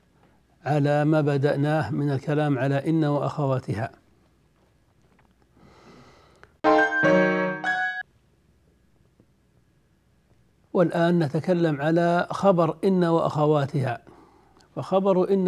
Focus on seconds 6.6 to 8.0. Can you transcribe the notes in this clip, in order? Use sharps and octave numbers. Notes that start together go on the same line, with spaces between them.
D#4 A4 F5 G5 C6
G6
D#3 F#3 C#5
F#5 F#6 G#6